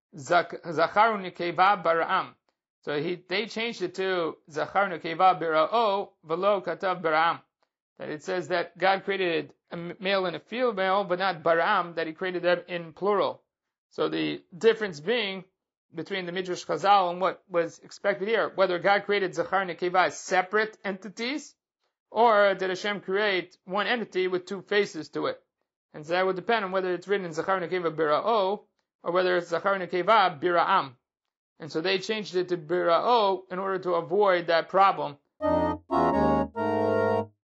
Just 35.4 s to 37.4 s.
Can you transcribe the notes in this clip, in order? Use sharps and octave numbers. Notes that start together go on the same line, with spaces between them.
F2 D4 D#4 D#5
E2 C#4 F4 F#4 E5 A#5
D#2 G#3 C#4 C#5 A#5
G#2 A3 A#4 A#5